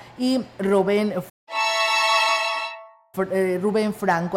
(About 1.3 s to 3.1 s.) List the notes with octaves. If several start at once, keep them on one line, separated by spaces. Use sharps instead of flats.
E5 A5 A#5 C#6 E6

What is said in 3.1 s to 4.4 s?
eh, Rubén Franco.